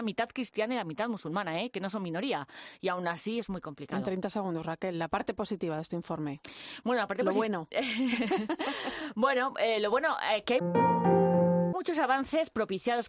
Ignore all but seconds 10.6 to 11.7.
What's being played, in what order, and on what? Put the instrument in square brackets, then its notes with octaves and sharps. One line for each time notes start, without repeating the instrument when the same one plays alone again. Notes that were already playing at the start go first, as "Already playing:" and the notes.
Already playing: [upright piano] F3
A#2 A#4
F3 G4
F3